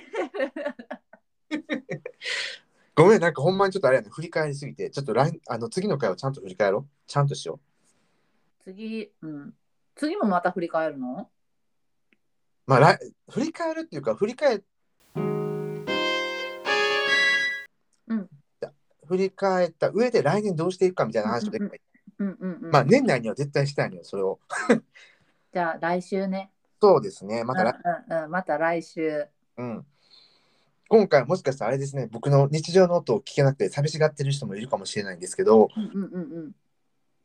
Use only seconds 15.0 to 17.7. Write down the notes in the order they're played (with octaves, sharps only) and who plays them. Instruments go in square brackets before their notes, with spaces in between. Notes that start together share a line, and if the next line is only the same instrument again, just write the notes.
[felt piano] D#3 F#3 G#3
[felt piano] G3 D#4 F4 [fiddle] C5
[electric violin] G#4 D5 [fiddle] C#5
[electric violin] G#6 B6